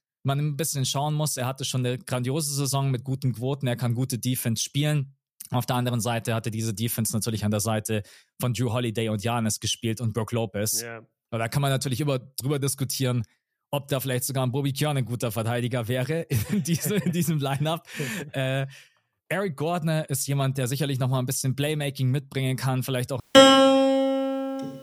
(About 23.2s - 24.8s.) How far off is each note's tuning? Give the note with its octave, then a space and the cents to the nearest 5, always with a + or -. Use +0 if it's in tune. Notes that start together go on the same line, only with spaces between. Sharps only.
C4 +45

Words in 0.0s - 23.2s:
man ein bisschen schauen muss. Er hatte schon eine grandiose Saison mit guten Quoten. Er kann gute Defense spielen. Auf der anderen Seite hatte diese Defense natürlich an der Seite von Drew Holiday und Janis gespielt und Brook Lopez. Yeah. Da kann man natürlich über, drüber diskutieren, ob da vielleicht sogar ein Bobby Kjörn ein guter Verteidiger wäre in, diese, in diesem Lineup. äh, Eric Gordner ist jemand, der sicherlich noch mal ein bisschen Playmaking mitbringen kann, vielleicht auch